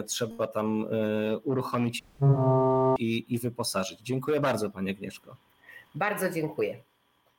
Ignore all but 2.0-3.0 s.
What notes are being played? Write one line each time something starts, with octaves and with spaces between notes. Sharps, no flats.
C#3
C3